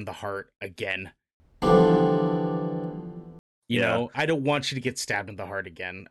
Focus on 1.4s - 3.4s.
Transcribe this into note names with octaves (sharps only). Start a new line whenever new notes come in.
D3 E3 F3 G3 B3 D4